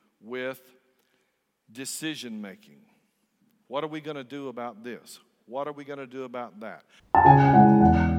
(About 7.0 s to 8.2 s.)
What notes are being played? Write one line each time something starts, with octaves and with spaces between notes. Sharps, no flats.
A5
C#3 G#5
G#5
G#3 C#4 E4 F#5
E2 F#5